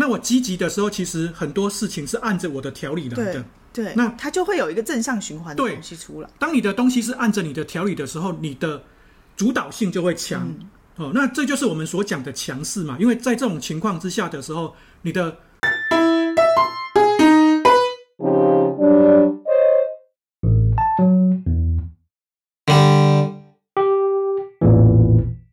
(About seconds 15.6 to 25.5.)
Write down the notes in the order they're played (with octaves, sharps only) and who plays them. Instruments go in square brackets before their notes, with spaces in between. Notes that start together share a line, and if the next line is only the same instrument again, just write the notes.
[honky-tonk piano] A6
E4
E5
C6
G#4
D#4
B4
[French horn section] C#3 F3 C4 D#4 G4
F#3 G3 D4
C5 C#5 D#5
[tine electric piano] A1
A5
F#3
E2
[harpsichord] D3 G3
[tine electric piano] G4
A1 E2 A#2 E3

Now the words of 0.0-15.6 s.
那我积极的时候，其实很多事情是按着我的条理来的。对。对，那它就会有一个正向循环的东西出来。当你的东西是按着你的条理的时候，你的主导性就会强。嗯。哦，那这就是我们所讲的强势嘛。因为在这种情况之下的时候，你的